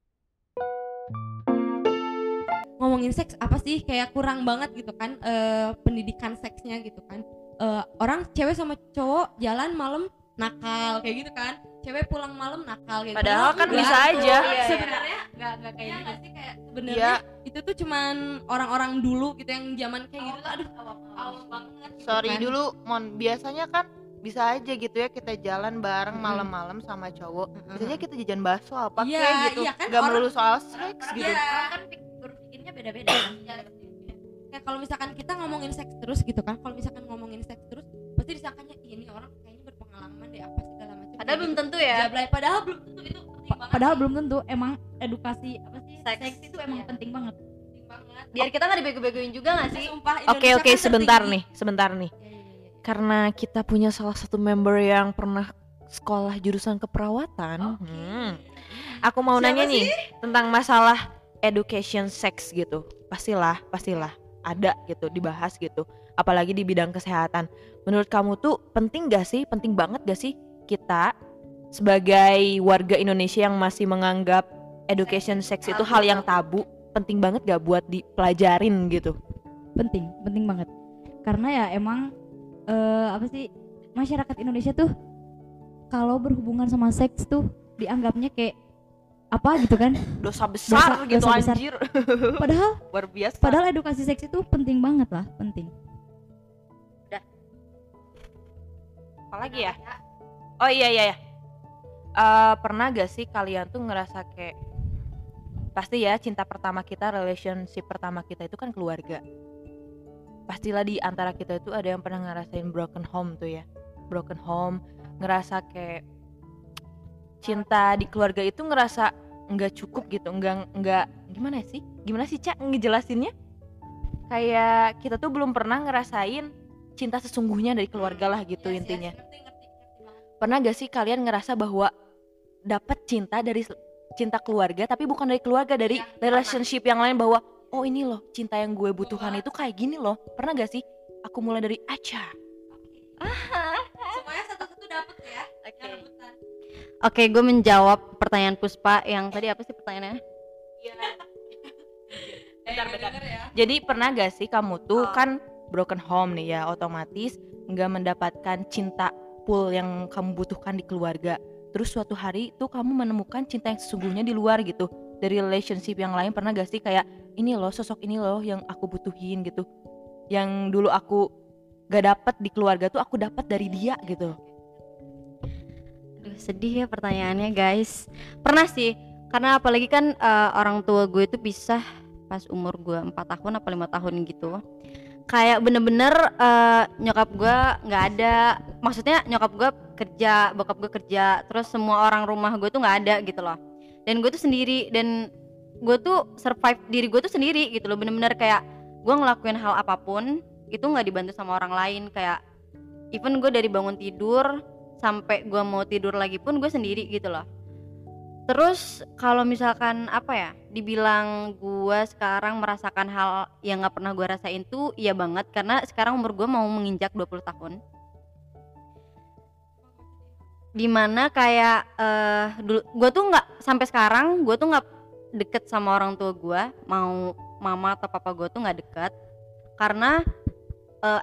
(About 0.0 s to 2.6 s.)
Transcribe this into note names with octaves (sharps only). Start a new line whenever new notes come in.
B4 F#5
A2 D6
A#3 C4 F4
A4 F7
F5 A5